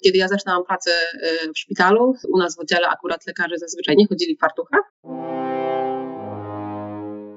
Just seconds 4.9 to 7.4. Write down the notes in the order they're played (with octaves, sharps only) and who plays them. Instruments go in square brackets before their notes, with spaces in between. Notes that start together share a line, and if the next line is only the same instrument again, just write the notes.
[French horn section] C3 E3 C4
G#2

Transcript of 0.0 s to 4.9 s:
Kiedy ja zaczynałam pracę y, w szpitalu, u nas w oddziale akurat lekarze zazwyczaj nie chodzili w fartuchach.